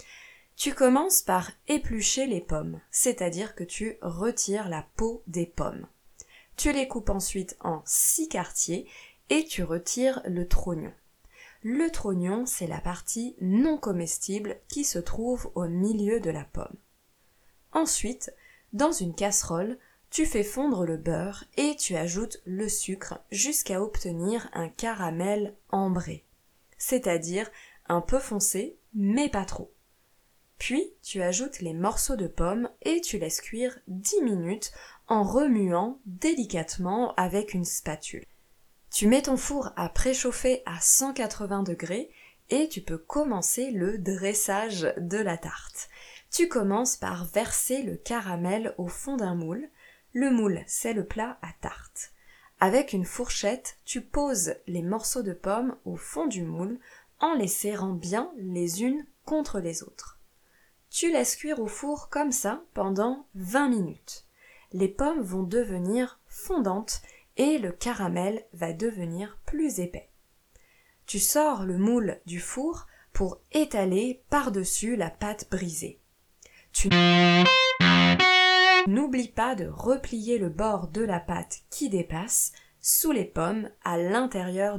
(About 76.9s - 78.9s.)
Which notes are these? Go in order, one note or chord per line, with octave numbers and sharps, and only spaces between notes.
F3
C5
F2
F#4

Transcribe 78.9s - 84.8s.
n'oublies pas de replier le bord de la pâte qui dépasse sous les pommes à l'intérieur